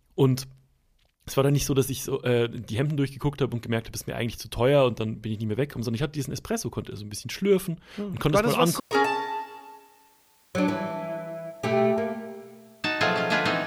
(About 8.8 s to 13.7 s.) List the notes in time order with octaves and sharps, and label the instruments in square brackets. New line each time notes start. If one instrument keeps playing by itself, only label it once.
[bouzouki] C#4 G#4 A#4
A5
[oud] F#3 D4
E3
B2 A3 G4
A#3
[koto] D#4 F#4 A5
B2 F3 F#3 A3 F4 G#4
C#4 F4
D3 G#3 D4 F4 G#4 B4
E3 B3 C4 D#4 F#4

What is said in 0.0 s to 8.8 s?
und es war dann nicht so, dass ich so äh, die Hemden durchgeguckt habe und gemerkt habe, ist mir eigentlich zu teuer und dann bin ich nicht mehr weggekommen, sondern ich hatte diesen Espresso, konnte also ein bisschen schlürfen und konnte War das das mal zu